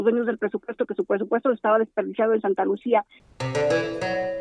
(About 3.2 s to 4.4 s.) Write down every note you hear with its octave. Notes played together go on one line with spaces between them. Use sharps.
C3
D3
E3
F#3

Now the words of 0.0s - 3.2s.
dueños del presupuesto, que su presupuesto estaba desperdiciado en Santa Lucía